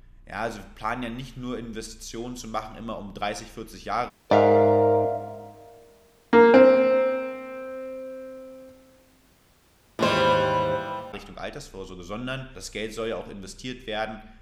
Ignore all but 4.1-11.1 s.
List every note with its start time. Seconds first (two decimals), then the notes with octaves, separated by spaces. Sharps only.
4.31 G#2 A#4 D5 E5 F5
6.33 A#3
6.54 C4
9.99 D#2 G#2 E3 G3 C5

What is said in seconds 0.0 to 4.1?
Ja, also wir planen ja nicht nur Investitionen zu machen, immer um 30, 40 Jahre